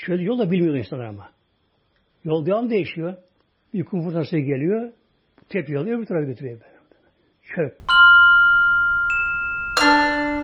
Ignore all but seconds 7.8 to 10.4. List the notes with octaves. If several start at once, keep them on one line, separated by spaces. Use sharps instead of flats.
C6 F6 F#7
E7
D4 F6